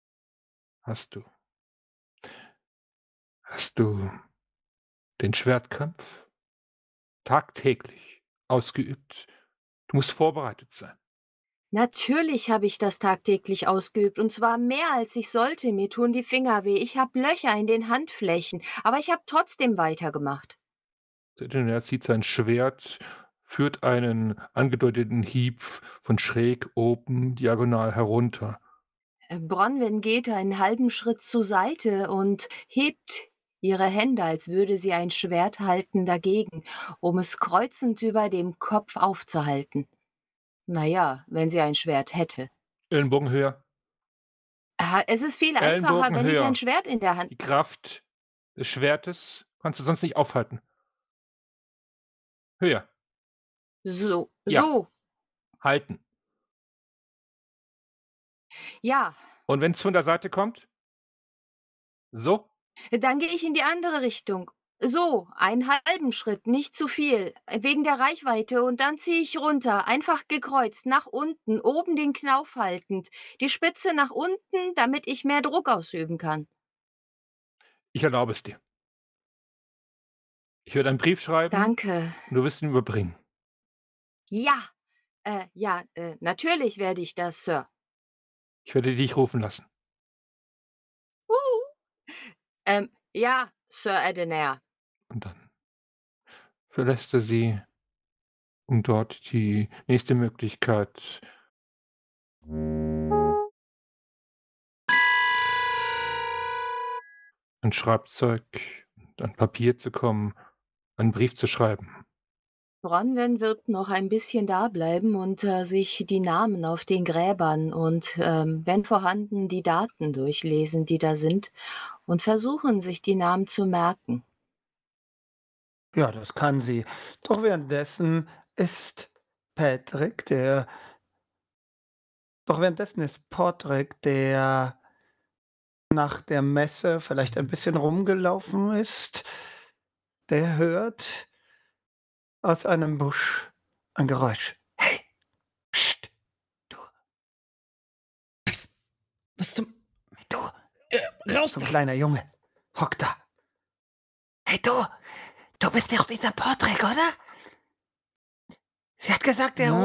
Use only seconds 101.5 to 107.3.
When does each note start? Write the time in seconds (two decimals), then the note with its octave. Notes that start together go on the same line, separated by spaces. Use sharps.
102.44 D#2
103.11 G#4
104.89 A#4 B4 G#6 B6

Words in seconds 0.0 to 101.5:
Hast du hast du den Schwertkampf tagtäglich ausgeübt? Du musst vorbereitet sein. Natürlich habe ich das tagtäglich ausgeübt und zwar mehr als ich sollte. Mir tun die Finger weh. Ich habe Löcher in den Handflächen, aber ich habe trotzdem weitergemacht. Er zieht sein Schwert, führt einen angedeuteten Hieb von schräg oben diagonal herunter. Äh, Bronwyn geht einen halben Schritt zur Seite und hebt ihre Hände, als würde sie ein Schwert halten, dagegen, um es kreuzend über dem Kopf aufzuhalten. Na ja, wenn sie ein Schwert hätte. Ellenbogen höher. Ah, es ist viel einfacher, wenn ich ein Schwert in der Hand Die Kraft des Schwertes kannst du sonst nicht aufhalten. Höher. So, Ja. so. Halten. Ja, Und wenn es von der Seite kommt? So? dann gehe ich in die andere Richtung. So, einen halben Schritt, nicht zu viel, wegen der Reichweite und dann ziehe ich runter, einfach gekreuzt, nach unten, oben den Knauf haltend, die Spitze nach unten, damit ich mehr Druck ausüben kann. Ich erlaube es dir. Ich werde einen Brief schreiben Danke. und du wirst ihn überbringen. Ja, äh, ja, äh, natürlich werde ich das, Sir. Ich werde dich rufen lassen. Uhu. Ähm, ja, Sir Edener. Und dann verlässt er sie, um dort die nächste Möglichkeit